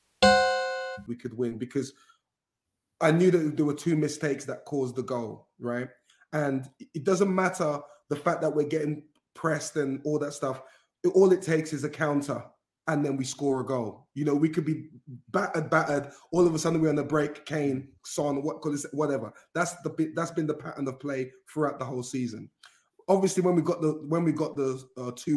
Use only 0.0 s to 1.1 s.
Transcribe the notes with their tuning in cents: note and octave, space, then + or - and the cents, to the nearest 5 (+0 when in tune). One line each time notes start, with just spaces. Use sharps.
C5 +0 F#5 +0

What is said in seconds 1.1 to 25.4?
we could win because I knew that there were two mistakes that caused the goal, right? And it doesn't matter the fact that we're getting pressed and all that stuff. All it takes is a counter and then we score a goal. You know, we could be battered, battered. All of a sudden, we're on the break. Kane, Son, what whatever. That's the bit. That's been the pattern of play throughout the whole season. Obviously, when we got the when we got the uh, two